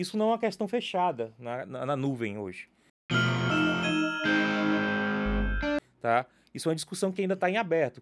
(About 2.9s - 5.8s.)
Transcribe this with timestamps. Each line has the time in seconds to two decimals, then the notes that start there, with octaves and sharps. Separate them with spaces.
3.11 B2 F3 A3 F6 F#7 G7
3.50 D#4 E6 E7
3.83 G#6 D#7 G7
4.25 G#3 C4 G6
5.25 G1
5.63 D4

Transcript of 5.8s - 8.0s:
tá? Isso é uma discussão que ainda está em aberto.